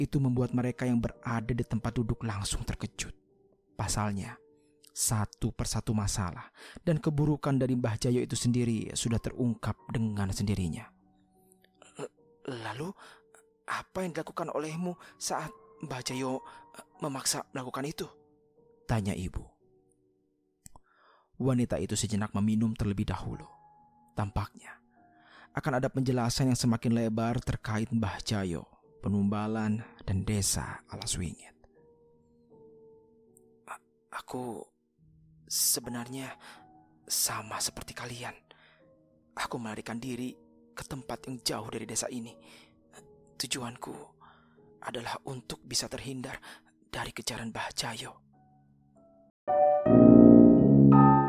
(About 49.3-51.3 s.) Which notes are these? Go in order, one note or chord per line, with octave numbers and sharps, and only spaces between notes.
D5 F#5
A#1 C3 D#5
C#2
G5 A5 D#6